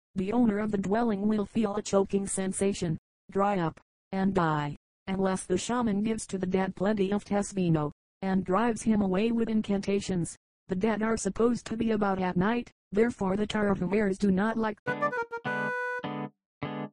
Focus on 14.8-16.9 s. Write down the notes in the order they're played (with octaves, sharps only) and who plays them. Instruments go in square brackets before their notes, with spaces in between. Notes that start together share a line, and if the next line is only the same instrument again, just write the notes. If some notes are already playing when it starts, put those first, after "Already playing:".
[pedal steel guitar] D3 G#3 B3 D4 [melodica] B4
[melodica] D5
B4
A#4
A#4
[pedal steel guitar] D3 G#3 B3 D4 [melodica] B4
[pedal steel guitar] D3 G#3 B3 D4
D3 G#3 B3 D4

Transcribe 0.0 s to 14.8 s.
the owner of the dwelling will feel a choking sensation, dry up, and die, unless the shaman gives to the dead plenty of tesvino, and drives him away with incantations. The dead are supposed to be about at night, therefore the Tarahumares do not like